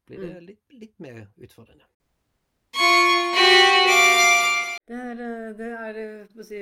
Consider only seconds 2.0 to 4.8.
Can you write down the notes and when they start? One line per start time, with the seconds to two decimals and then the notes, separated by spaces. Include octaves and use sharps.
2.76 F4 C#6
3.34 F#4 G4
3.87 F5 D6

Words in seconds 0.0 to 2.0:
Blir det mm. litt, litt mer utfordrende.